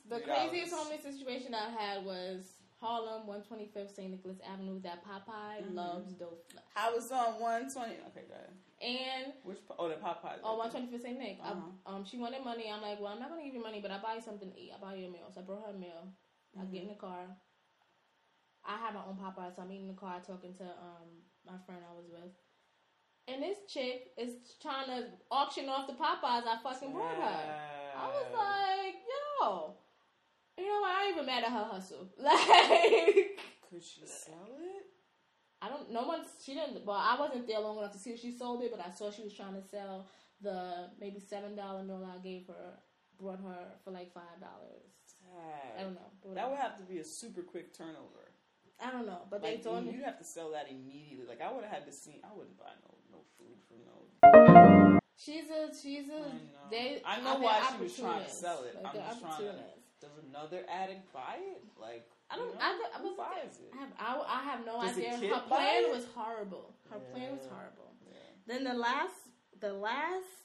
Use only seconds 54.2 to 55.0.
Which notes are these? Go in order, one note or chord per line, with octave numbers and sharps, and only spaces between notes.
F5
A#3 D#5
F3
F5
G2